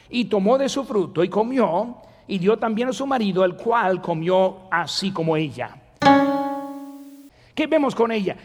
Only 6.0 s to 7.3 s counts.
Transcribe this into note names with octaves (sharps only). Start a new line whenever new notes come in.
C#4 D4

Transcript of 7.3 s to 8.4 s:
¿Qué vemos con ella?